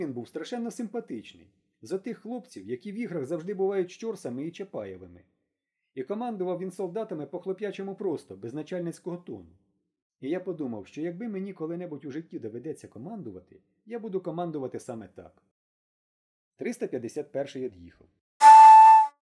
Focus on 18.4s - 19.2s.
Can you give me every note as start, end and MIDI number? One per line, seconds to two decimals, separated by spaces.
18.41 18.97 81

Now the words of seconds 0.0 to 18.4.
він був страшенно симпатичний, за тих хлопців, які в іграх завжди бувають чорсами і Чапаєвими. І командував він солдатами по хлоп'ячому просто, без начальницького тону. І я подумав, що якби мені коли-небудь у житті доведеться командувати, я буду командувати саме так. 351 од'їхав.